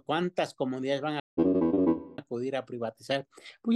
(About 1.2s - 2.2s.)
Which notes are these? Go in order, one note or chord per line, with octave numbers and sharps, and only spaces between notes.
E2
F#2
F#2
E2
G2
F#2
E2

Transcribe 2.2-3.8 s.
acudir a privatizar? Pues